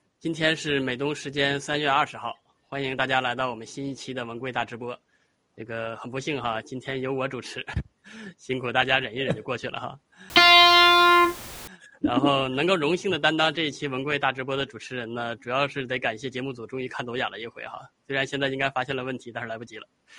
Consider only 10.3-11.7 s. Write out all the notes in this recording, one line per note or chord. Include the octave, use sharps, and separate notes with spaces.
F4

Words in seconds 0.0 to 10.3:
今天是美东时间三月二十号，欢迎大家来到我们新一期的文贵大直播。这个很不幸哈，今天由我主持，辛苦大家忍一忍就过去了哈。